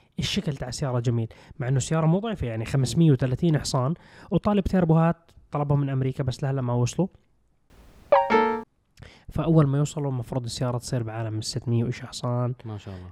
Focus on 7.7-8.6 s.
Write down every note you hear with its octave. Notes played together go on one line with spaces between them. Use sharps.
C#5 G5 A#5
A#3 A4